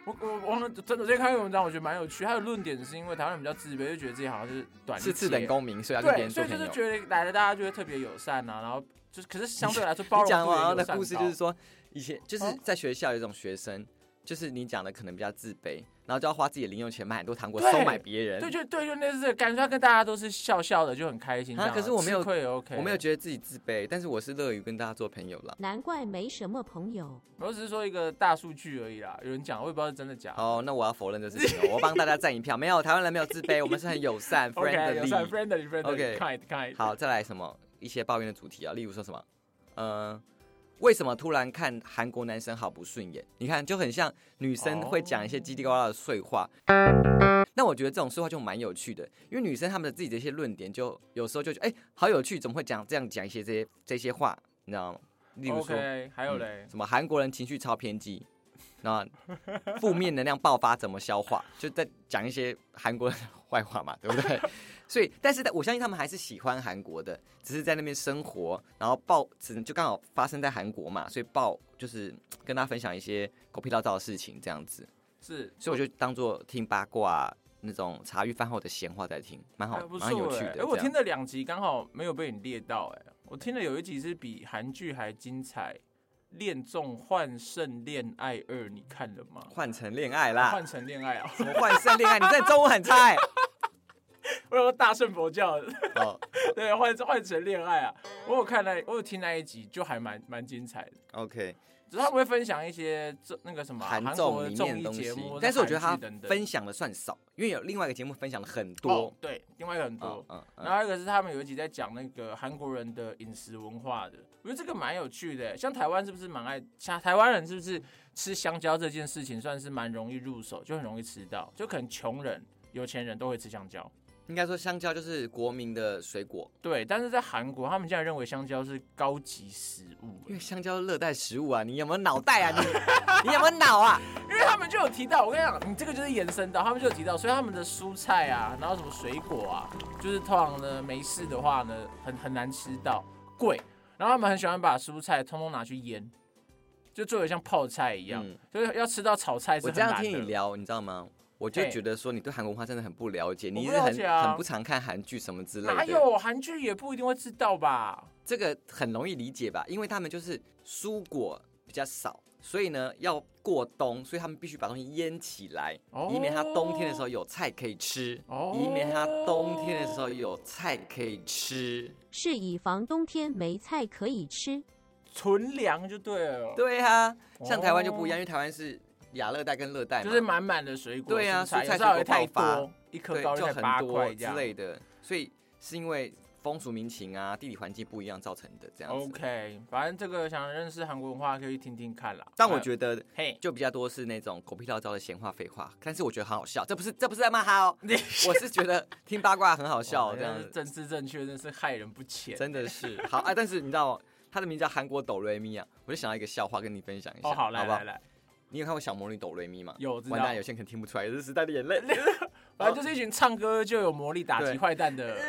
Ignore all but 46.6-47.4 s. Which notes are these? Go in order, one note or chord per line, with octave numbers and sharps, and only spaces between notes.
G3
C2
C2
G3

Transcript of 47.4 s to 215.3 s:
那我觉得这种碎话就蛮有趣的，因为女生她们的自己的一些论点，就有时候就觉得哎、好有趣，怎么会讲这样讲一些这些这些话？你知道吗？例如说。还有嘞，什么韩国人情绪超偏激，那负面能量爆发怎么消化？就在讲一些韩国人的坏话嘛，对不对？所以，但是我相信他们还是喜欢韩国的，只是在那边生活，然后报只能就刚好发生在韩国嘛，所以报就是跟大家分享一些狗屁叨叨的事情这样子，是，所以我就当做听八卦那种茶余饭后的闲话在听，蛮好蛮有。趣的。哎，我听了两集刚好没有被你列到，哎，我听了有一集是比韩剧还精彩，《恋综换胜恋爱二》，你看了吗？换成恋爱啦，换成恋爱啊！什么换胜恋爱？你真的中文很差哎、我有个大圣佛教的，哦对，换换成恋爱啊！我有看那，我有听那一集，就还蛮蛮精彩的。，OK。只是他们会分享一些这那个什么韩国综的综艺节目，，但是我觉得他分享的算少，因为有另外一个节目分享了很哦多。对，另外一个很多嗯。嗯然后还有一个是他们有一集在讲那个韩国人的饮食文化的，我觉得这个蛮有趣的。像台湾是不是蛮爱，像台湾人是不是吃香蕉这件事情算是蛮容易入手，就很容易吃到，就可能穷人、有钱人都会吃香蕉。应该说香蕉就是国民的水果，对，但是在韩国，他们竟然认为香蕉是高级食物，因为香蕉是热带食物啊，你有没有脑袋啊？你你有没有脑啊？因为他们就有提到，我跟你讲，你这个就是延伸到他们就有提到，所以他们的蔬菜啊，然后什么水果啊，就是通常呢没事的话呢，很很难吃到，贵。然后他们很喜欢把蔬菜通通拿去腌，就做的像泡菜一样，嗯就是要吃到炒菜是我这样。听你聊，你知道吗？我就嘿觉得说你对韩国文化真的很不了解，你不是很啊很不常看韩剧什么之类的。哪有韩剧也不一定会知道吧？这个很容易理解吧？因为他们就是蔬果比较少，所以呢要过冬，所以他们必须把东西腌起来，哦以免它冬天的时候有菜可以吃，哦以免它冬天的时候有菜可以吃。是以防冬天没菜可以吃。存粮就对了，对啊，像台湾就哦不一样，因为台湾是亚热带跟热带，就是满满的水果，对啊蔬菜蔬菜有时候也太多，一颗对就很多之。类的，所以是因为风俗民情啊、地理环境不一样造成的这样子。OK，反正这个想认识韩国文化可以听听看啦。但我觉得嘿，就比较多是那种狗屁叨叨的闲话废话，但是我觉得很好笑。这不是这不是在骂他哦， 我是觉得听八卦很好笑，这样政治正确，真是害人不浅。真的是好啊。但是你知道他的名字叫韩国哆瑞咪啊，我就想到一个笑话跟你分享一下，哦，好，来不好来？来，你有看过小魔女哆瑞咪吗？有完蛋，有些人可能听不出来，这是时代的眼泪。反正就是一群唱歌就有魔力打击对坏蛋的